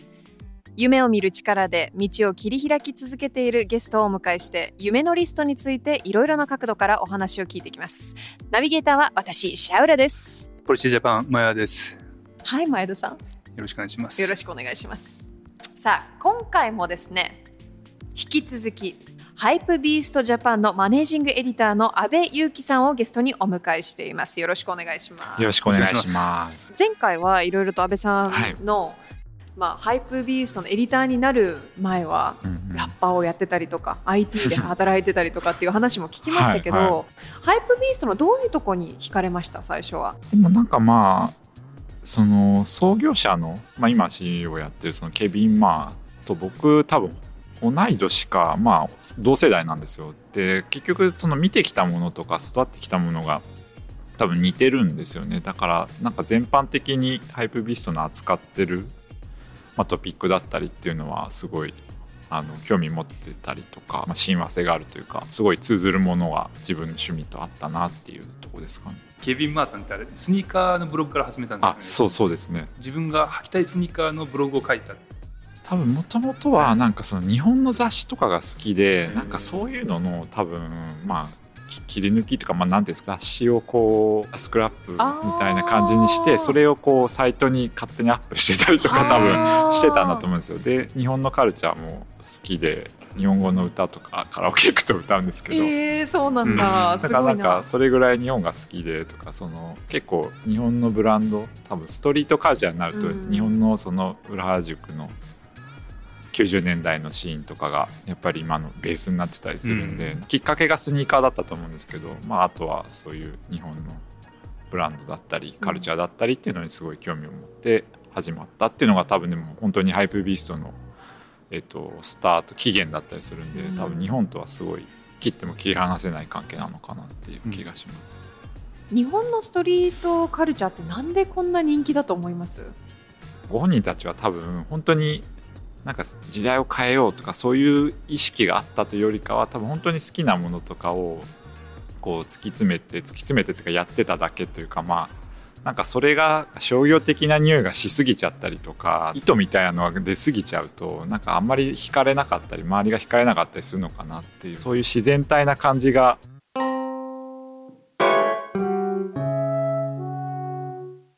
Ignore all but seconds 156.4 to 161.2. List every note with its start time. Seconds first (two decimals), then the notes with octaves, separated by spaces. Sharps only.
156.56 C4 A#5
158.00 G#3 A3 F4 G4 B4 C#5
158.55 G3 F#4
159.16 C#3 E5
160.00 F#4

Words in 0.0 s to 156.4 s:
夢を見る力で道を切り開き続けているゲストをお迎えして夢のリストについていろいろな角度からお話を聞いていきますナビゲーターは私シャウラですポルシェジャパン、マヤです。よはい前田さんろしくお願いします。よろしくお願いします。さあ、今回もですね、引き続き、ハイプビーストジャパンのマネージングエディターの阿部祐樹さんをゲストにお迎えしています。よろしくお願いします。よろしくお願いします。前回はいろいろと阿部さんの、まあ、ハイプビーストのエディターになる前は、ラッパーをやってたりとか IT で働いてたりとかっていう話も聞きましたけど、 はいは ハイプビーストのどういうとこに惹かれました？最初は。でもなんかまあ その創業者の、まあ、今 CEO をやってるそのケビン・マーと僕多分 同い年かまあ同世代なんですよ。で結局その見てきたものとか育ってきたものが多分似てるんですよね。だからなんか全般的にハイプビーストの扱ってる、まあ、トピックだったりっていうのはすごいあの興味持ってたりとか、まあ、親和性があるというかすごい通ずるものは自分の趣味とあったなっていうところですかね。ケビン・マーさんってあれ、スニーカーのブログから始めたんですよ、ね。あそうそうですね。自分が履きたいスニーカーのブログを書いた。多分もともとはなんかその日本の雑誌とかが好きでうん。なんかそういうのの多分まあき切り抜きとかまあ何ていうんですか雑誌をこうスクラップみたいな感じにしてそれをこうサイトに勝手にアップしてたりとか多分してたんだと思うんですよ。で日本のカルチャーも好きで日本語の歌とかカラオケ行くと歌うんですけど、えー、そうなんだ、だからなんかな。それぐらい日本が好きでとかその結構日本のブランド多分ストリートカルチャーになるとうん。日本のその浦和塾の 90年代のシーンとかがやっぱり今のベースになってたりするんで、うん。きっかけがスニーカーだったと思うんですけど、まあ、あとはそういう日本のブランドだったりカルチャーだったりっていうのにすごい興味を持って始まったっていうのが多分でも本当にハイプビーストの、えっと、スタート起源だったりするんでうん。多分日本とはすごい切っても切り離せない関係なのかなっていう気がします。日本のストリートカルチャーってなんでこんな人気だと思います？ご本人たちは多分本当になんか時代を変えようとかそういう意識があったというよりかは多分本当に好きなものとかをこう突き詰めて突き詰めてというかやってただけというかまあなんかそれが商業的な匂いがしすぎちゃったりとか糸みたいなのが出すぎちゃうとなんかあんまり惹かれなかったり周りが惹かれなかったりするのかなっていうそういう自然体な感じが